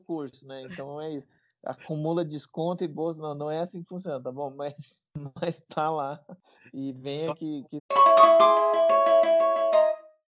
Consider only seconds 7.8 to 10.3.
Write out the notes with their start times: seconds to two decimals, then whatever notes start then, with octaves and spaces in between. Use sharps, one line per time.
7.90 C#5
7.96 B5 C#6
8.06 E4
8.17 C#6 D#6
8.23 E4
8.40 G#4 C6 D6
8.56 E4
8.73 E4
8.89 C#5
9.06 E4
9.23 E4
9.40 C#5
9.56 E4
9.73 D#5 A#5 C6